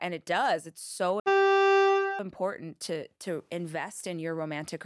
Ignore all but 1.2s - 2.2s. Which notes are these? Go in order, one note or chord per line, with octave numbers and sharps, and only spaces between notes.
G4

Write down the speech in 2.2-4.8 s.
important to to invest in your romantic